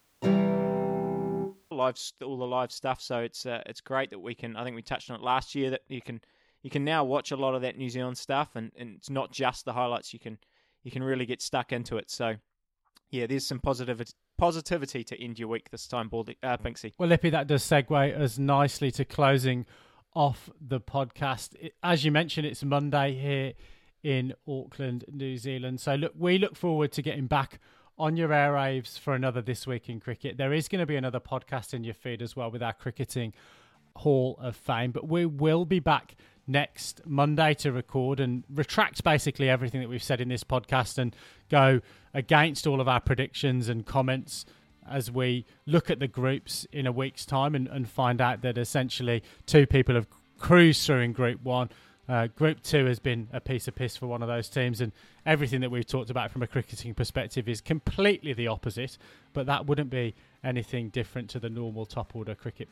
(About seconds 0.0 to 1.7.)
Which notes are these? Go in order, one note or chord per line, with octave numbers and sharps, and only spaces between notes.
E2 C3 E3 G3 E4 A#5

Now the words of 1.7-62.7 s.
live all the live stuff. So it's uh, it's great that we can. I think we touched on it last year that you can you can now watch a lot of that New Zealand stuff, and, and it's not just the highlights. You can you can really get stuck into it. So yeah, there's some positive positivity to end your week this time, Baldy, uh. Well, Lippy, that does segue us nicely to closing off the podcast. As you mentioned, it's Monday here in Auckland, New Zealand. So look, we look forward to getting back on your airwaves for another this week in cricket. There is going to be another podcast in your feed as well with our cricketing Hall of Fame, but we will be back next Monday to record and retract basically everything that we've said in this podcast and go against all of our predictions and comments as we look at the groups in a week's time and, and find out that essentially two people have cruised through in Group 1 Uh, group two has been a piece of piss for one of those teams, and everything that we've talked about from a cricketing perspective is completely the opposite. But that wouldn't be anything different to the normal top order cricket